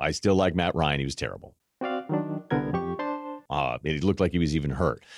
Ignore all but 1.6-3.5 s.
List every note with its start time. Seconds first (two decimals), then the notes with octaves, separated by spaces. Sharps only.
1.81 C4 F#4 D5 F5
2.09 D#3 F#3 D4
2.51 C2 D3 B3 A#4 G#6
2.73 F2 G4 C#6
2.99 D4 C5 A5 C6